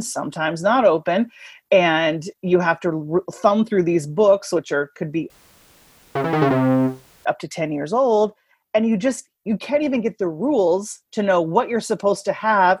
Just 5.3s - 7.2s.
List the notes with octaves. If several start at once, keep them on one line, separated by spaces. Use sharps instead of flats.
C#3
E3
D#3
C#3
C3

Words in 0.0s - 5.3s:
sometimes not open and you have to thumb through these books which are could be